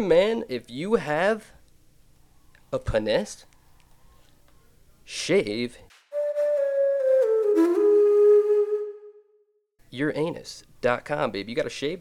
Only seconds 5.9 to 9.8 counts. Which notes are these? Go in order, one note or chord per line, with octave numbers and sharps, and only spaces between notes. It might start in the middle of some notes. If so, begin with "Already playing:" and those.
D5
D5
C#5
C5
A4
G#4
E4
F4
G#4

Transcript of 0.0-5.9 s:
man, if you have a penis, shave